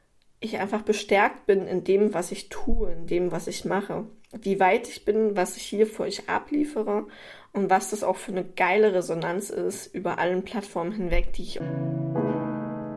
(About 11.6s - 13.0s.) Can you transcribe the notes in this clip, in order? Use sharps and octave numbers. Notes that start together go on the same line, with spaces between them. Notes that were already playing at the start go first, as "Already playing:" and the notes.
Already playing: C#3 E3 B3
A3 D#4 G#4 B4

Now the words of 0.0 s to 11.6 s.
ich einfach bestärkt bin in dem, was ich tue, in dem, was ich mache. Wie weit ich bin, was ich hier für euch abliefere und was das auch für eine geile Resonanz ist über allen Plattformen hinweg, die ich